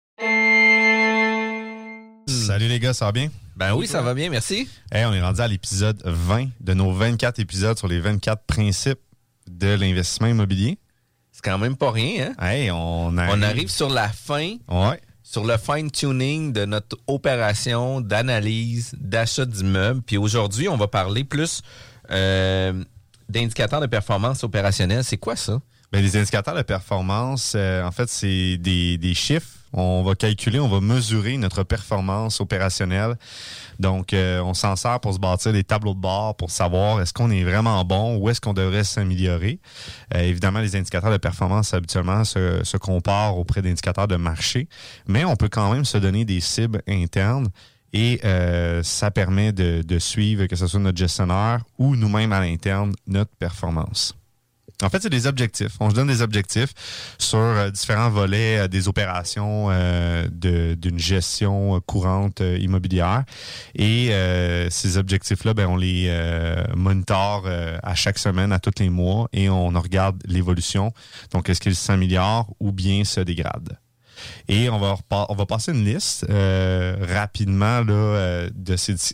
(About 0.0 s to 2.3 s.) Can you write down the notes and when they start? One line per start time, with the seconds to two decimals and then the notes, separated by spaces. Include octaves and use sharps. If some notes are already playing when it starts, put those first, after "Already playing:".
0.18 A3 C7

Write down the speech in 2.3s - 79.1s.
Salut les gars, ça va bien? Ben oui, ça va bien, merci. Hey, on est rendu à l'épisode 20 de nos 24 épisodes sur les 24 principes de l'investissement immobilier. C'est quand même pas rien, hein? Hey, on arrive, on arrive sur la fin. Ouais sur le fine-tuning de notre opération d'analyse d'achat d'immeubles. Puis aujourd'hui, on va parler plus euh, d'indicateurs de performance opérationnelle. C'est quoi ça? Bien, les indicateurs de performance, euh, en fait, c'est des, des chiffres on va calculer, on va mesurer notre performance opérationnelle. Donc, euh, on s'en sert pour se bâtir des tableaux de bord pour savoir est-ce qu'on est vraiment bon ou est-ce qu'on devrait s'améliorer. Euh, évidemment, les indicateurs de performance habituellement se, comparent auprès d'indicateurs de marché, mais on peut quand même se donner des cibles internes et euh, ça permet de, de suivre, que ce soit notre gestionnaire ou nous-mêmes à l'interne, notre performance. En fait, c'est des objectifs. On se donne des objectifs sur euh, différents volets euh, des opérations euh, d'une gestion courante immobilière. Et ces objectifs-là, ben, on les monitore à chaque semaine, à tous les mois, et on regarde l'évolution. Donc, est-ce qu'ils s'améliorent ou bien se dégradent? Et on va, on va passer une liste rapidement là, de ces